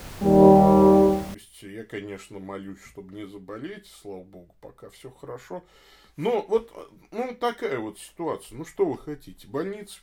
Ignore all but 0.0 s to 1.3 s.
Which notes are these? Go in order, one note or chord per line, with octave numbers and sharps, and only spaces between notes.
D#2 G3